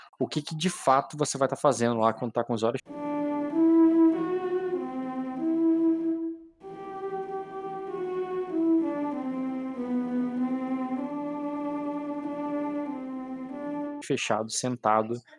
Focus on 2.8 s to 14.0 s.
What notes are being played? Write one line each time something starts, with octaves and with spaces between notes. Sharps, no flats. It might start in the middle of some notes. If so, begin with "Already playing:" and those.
D4
E4
F#4
C4
E4
G4
G4
F#4
E4
D4
C4
B3
C4
D4
D4
C4
D4